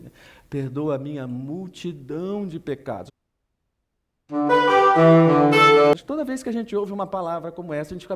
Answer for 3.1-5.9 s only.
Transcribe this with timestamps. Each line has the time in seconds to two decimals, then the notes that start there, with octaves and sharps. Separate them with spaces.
4.31 D3
4.49 B4
4.68 G4
4.96 E3
5.27 D3
5.53 A4
5.76 D3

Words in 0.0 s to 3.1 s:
Né? Perdoa a minha multidão de pecados.